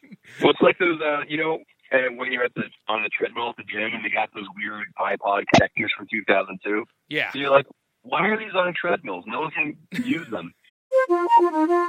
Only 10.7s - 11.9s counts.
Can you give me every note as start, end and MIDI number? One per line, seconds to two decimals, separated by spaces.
10.92 11.03 72
11.09 11.26 65
11.28 11.38 82
11.40 11.50 65
11.52 11.64 63
11.68 11.86 65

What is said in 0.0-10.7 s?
Well, it's like those, uh, you know, uh, when you're at the on the treadmill at the gym and they got those weird iPod connectors from 2002. yeah So you're like, why are these on treadmills? No one can use them.